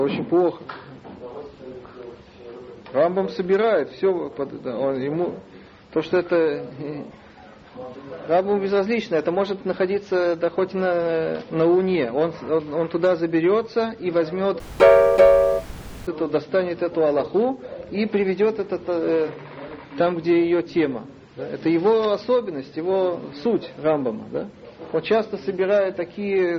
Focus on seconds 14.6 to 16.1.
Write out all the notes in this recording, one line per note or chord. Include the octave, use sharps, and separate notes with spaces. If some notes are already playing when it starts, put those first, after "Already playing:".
G4 A#4 C#5 E5
G4 A#4 C#5 E5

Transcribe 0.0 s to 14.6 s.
очень плохо. Рамбом собирает все, да, он ему, то, что это Рабу безразлично, это может находиться да, хоть на, на Луне. Он, он, он туда заберется и возьмет